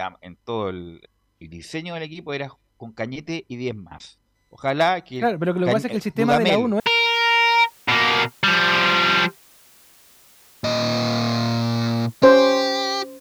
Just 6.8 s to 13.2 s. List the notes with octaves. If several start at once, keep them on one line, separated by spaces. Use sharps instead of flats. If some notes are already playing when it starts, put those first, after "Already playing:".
A#4
B2 A#3
F3 G3
A#2 D#5
C#4 G4 C5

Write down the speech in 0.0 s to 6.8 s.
en todo el, el diseño del equipo era con Cañete y 10 más. Ojalá que. Claro, pero que lo que Cañ- pasa es que el sistema de la U no